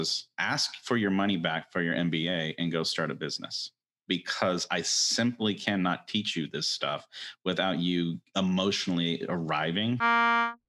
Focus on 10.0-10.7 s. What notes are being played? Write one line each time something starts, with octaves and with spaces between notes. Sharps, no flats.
A#3